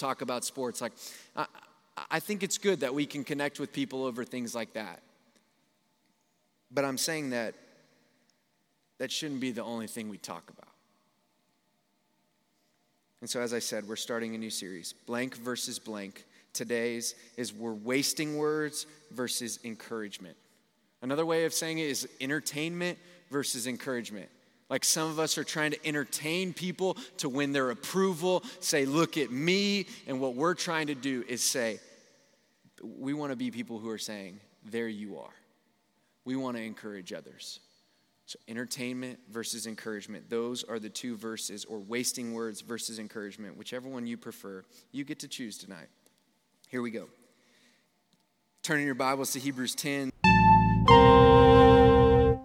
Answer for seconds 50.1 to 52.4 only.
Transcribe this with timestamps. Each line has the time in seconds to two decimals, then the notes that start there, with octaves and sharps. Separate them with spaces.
50.24 A1 F#3 A5
50.88 D#1 C2 B2 C4 A#4 A#5 C6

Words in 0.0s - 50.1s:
talk about sports. Like, I, I think it's good that we can connect with people over things like that. But I'm saying that that shouldn't be the only thing we talk about. And so, as I said, we're starting a new series blank versus blank. Today's is we're wasting words versus encouragement. Another way of saying it is entertainment versus encouragement. Like some of us are trying to entertain people to win their approval, say, look at me. And what we're trying to do is say, we want to be people who are saying, there you are. We want to encourage others. So, entertainment versus encouragement. Those are the two verses, or wasting words versus encouragement, whichever one you prefer. You get to choose tonight. Here we go. Turning your Bibles to Hebrews 10.